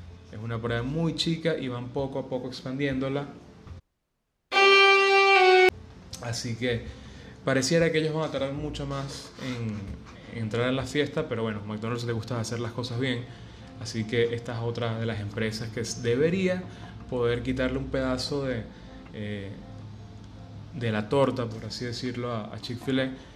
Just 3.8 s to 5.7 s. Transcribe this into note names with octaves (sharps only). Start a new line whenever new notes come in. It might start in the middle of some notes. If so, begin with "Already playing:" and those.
G4
F#4